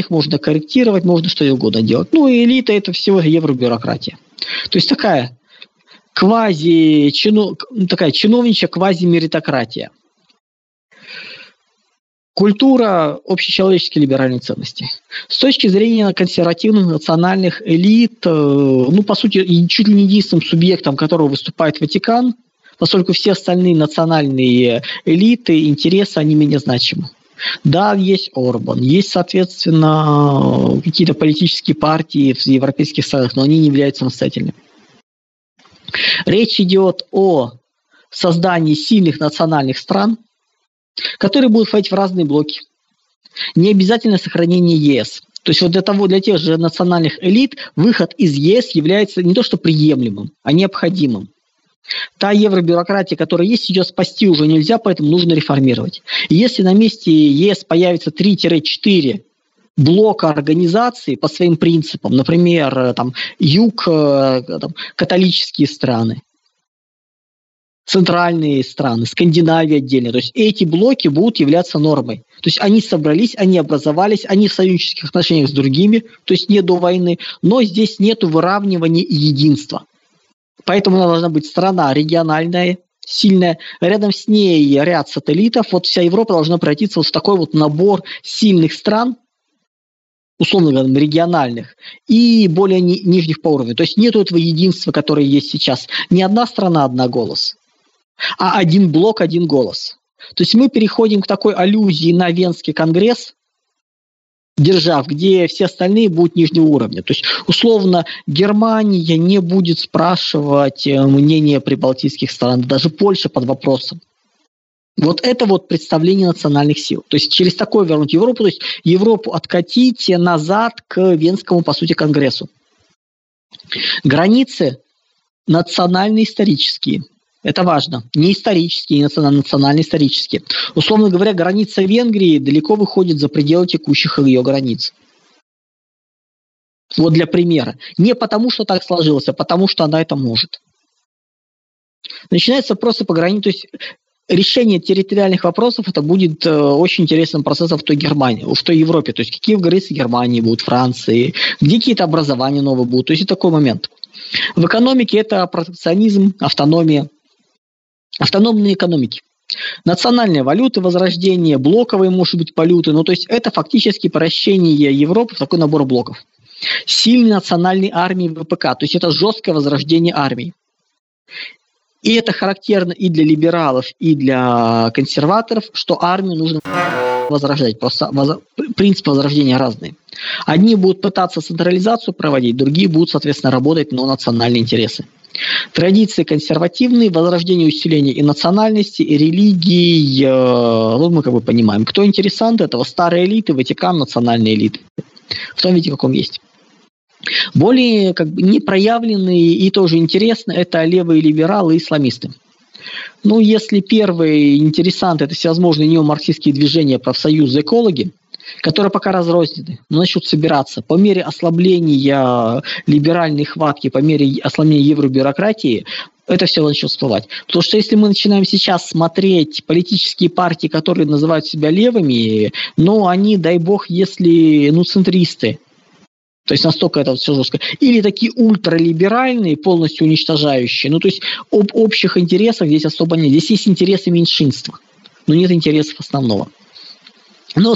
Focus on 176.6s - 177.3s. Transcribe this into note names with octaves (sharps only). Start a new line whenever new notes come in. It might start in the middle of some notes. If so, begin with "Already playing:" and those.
F#2
F3
A2
B2